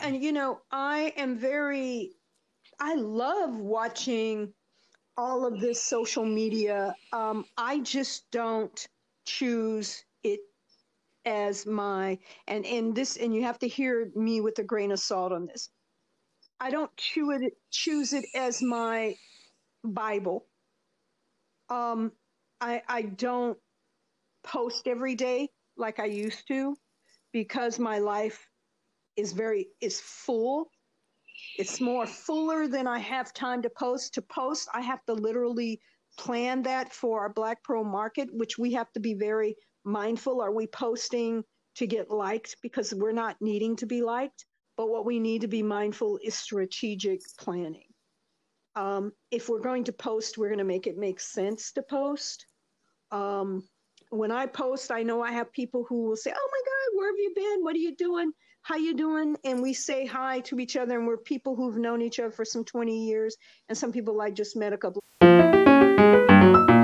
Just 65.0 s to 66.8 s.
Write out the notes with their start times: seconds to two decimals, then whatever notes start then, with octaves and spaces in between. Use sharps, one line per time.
65.21 F3
65.39 E4
65.53 G4
65.66 C#4
65.81 G4
65.98 G#3
66.13 B4
66.29 G2
66.41 F#3
66.54 E6
66.68 A#2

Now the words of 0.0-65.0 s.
and you know, I am very I love watching all of this social media. Um, I just don't choose it as my and and this and you have to hear me with a grain of salt on this. I don't chew it choose it as my Bible. Um, I I don't post every day like I used to because my life is very is full. It's more fuller than I have time to post. To post, I have to literally plan that for our Black Pearl market, which we have to be very mindful. Are we posting to get liked? Because we're not needing to be liked. But what we need to be mindful is strategic planning. Um, if we're going to post, we're going to make it make sense to post. Um, when I post, I know I have people who will say, "Oh my God, where have you been? What are you doing? How you doing?" And we say hi to each other, and we're people who've known each other for some 20 years, and some people I just met a couple